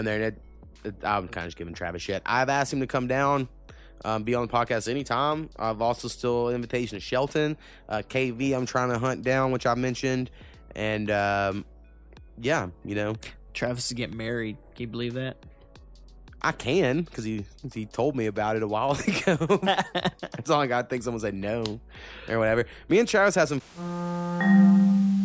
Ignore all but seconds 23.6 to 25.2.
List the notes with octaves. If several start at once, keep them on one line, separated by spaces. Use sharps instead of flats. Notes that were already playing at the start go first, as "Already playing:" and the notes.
F3
G3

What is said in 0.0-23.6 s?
there, and it, it, I'm kind of just giving Travis shit. I've asked him to come down, um, be on the podcast anytime. I've also still an invitation to Shelton, uh, KV. I'm trying to hunt down, which I mentioned, and um, yeah, you know, Travis is getting married. Can you believe that? I can because he he told me about it a while ago. That's all I got. I think someone said no or whatever. Me and Travis have some